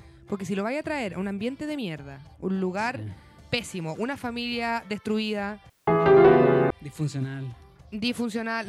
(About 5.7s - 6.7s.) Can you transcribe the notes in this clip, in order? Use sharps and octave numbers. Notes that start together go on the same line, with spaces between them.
E3 G#4
C#3 G4
F4
B3 F#4
C#3